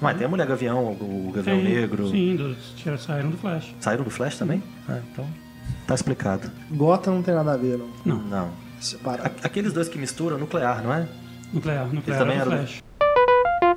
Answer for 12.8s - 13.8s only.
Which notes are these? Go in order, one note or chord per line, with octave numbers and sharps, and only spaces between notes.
D5
B4
B4
F5
F4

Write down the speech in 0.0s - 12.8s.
Mas tem a Mulher Gavião, o Gavião Tem- Negro. Sim, do, saíram do Flash. Saíram do Flash também? Ah, então tá explicado. Gotham não tem nada a ver, não. Não. Não. Aqueles dois que misturam nuclear, não é? Nuclear, Ele nuclear também era do Flash.